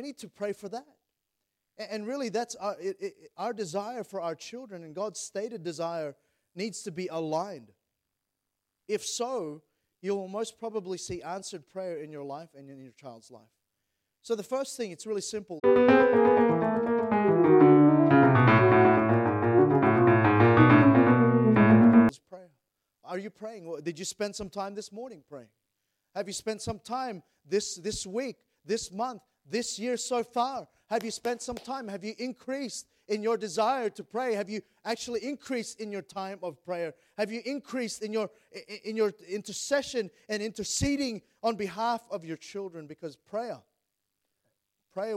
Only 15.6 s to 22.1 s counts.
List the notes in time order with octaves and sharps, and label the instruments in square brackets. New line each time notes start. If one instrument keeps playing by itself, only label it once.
[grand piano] B3 [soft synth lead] G4
[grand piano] B3
[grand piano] C4 [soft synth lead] G#4
[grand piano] B3
[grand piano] A#3 [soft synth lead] G#4
[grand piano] B3
A#3
E3
A3
A#3
A#3
A3
[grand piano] G#3 [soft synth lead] G#4
[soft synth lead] G4
[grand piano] E3
[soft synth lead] F4
[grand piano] D#3 [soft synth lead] F#4
[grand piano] D3
[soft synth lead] D4
D#4
E4
[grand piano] C#3 [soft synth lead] F4
[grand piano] C3
B2
A2
[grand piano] A2 [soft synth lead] F#4
[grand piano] A2
A2
A2
A#2
G#2
A#2
[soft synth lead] F4
[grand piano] D3 [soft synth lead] F#4
[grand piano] C#3 [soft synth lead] G#4
[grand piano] A2 [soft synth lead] F#4
[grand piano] B2 [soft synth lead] F4
[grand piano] A2
G#2
A#2
[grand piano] B2 [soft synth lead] D#4
[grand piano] A2 [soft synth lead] D4
[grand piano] A2 [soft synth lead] C#4
[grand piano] A#2 [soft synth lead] C4
[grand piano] B2 [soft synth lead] B3
[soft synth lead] A#3
A#3
A3
[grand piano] A2 [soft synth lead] G#3
[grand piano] A#2 [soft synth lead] A3
[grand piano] A2 [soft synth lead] A#3
[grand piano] A2 [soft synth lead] A#3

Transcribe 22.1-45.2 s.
is prayer. Are you praying? Did you spend some time this morning praying? Have you spent some time this, this week, this month, this year so far? Have you spent some time? Have you increased in your desire to pray? Have you actually increased in your time of prayer? Have you increased in your, in your intercession and interceding on behalf of your children? Because prayer, prayer